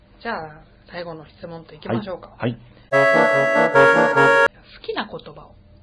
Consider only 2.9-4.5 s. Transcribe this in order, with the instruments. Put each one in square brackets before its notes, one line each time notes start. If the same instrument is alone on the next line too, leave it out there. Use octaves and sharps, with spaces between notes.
[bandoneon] C#3 C#5 E5
E3 A#3 D4
C#3
E3 A#3 D4
C#3 A#4 C#5
E3 A#3 D4
C#3 A#4 C#5